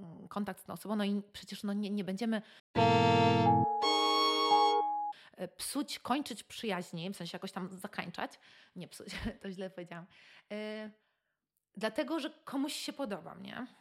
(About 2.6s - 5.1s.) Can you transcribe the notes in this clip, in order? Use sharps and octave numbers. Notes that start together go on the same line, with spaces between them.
G#2 B2 E3 A#3 A4
G#5
D#4 G#4 A#4 C#6
G#5